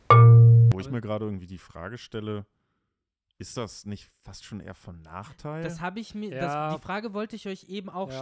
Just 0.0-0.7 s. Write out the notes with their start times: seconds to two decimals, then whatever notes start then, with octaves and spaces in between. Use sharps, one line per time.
0.10 A#2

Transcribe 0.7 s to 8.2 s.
Wo ich mir gerade irgendwie die Frage stelle, ist das nicht fast schon eher von Nachteil? Das habe ich mir, Ja. das, die Frage wollte ich euch eben auch Ja.